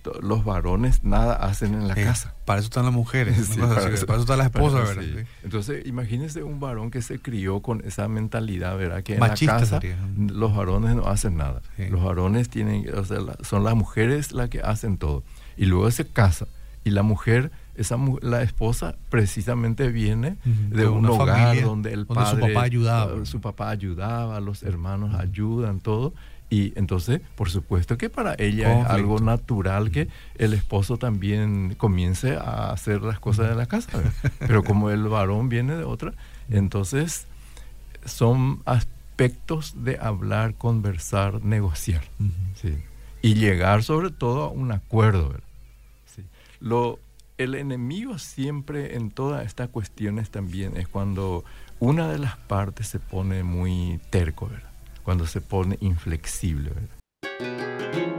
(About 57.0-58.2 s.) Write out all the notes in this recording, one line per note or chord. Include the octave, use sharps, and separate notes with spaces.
G4 C#5 F#5
B2 B4
G4 G#4
G#3 B4 C5
E3 F3 C#4 C#5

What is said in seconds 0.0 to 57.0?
los varones nada hacen en la eh, casa. Para eso están las mujeres, para, eso, están las esposas, ¿verdad? Entonces, imagínese un varón que se crió con esa mentalidad, ¿verdad? Que en la casa los varones no hacen nada. Los varones tienen, o sea, son las mujeres las que hacen todo. Y luego se casa y la mujer esa la esposa precisamente viene de un hogar donde el padre su papá ayudaba. su papá ayudaba los hermanos ayudan todo. Y entonces por supuesto que para ella es algo natural que el esposo también comience a hacer las cosas de la casa pero como el varón viene de otra entonces son aspectos de hablar conversar negociar. Y llegar sobre todo a un acuerdo lo el enemigo siempre en todas estas cuestiones también es cuando una de las partes se pone muy terco, ¿verdad? cuando se pone inflexible. ¿verdad?